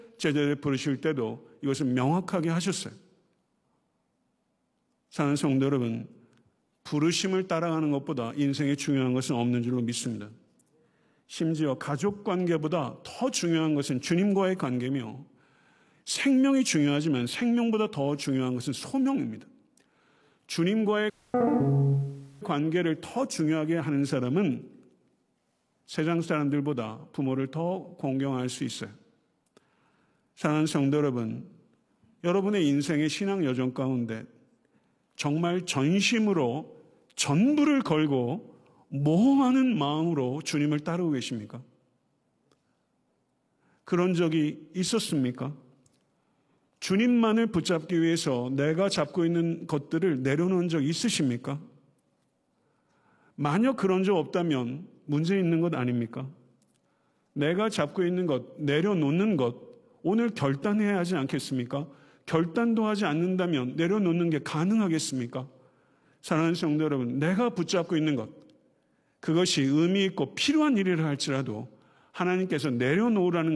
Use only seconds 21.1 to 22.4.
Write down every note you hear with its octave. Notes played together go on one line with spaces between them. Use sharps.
B3
A#3
D4
B3
C#3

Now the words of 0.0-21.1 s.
제자를 부르실 때도 이것을 명확하게 하셨어요. 사랑하는 성도 여러분, 부르심을 따라가는 것보다 인생에 중요한 것은 없는 줄로 믿습니다. 심지어 가족 관계보다 더 중요한 것은 주님과의 관계며 생명이 중요하지만 생명보다 더 중요한 것은 소명입니다. 주님과의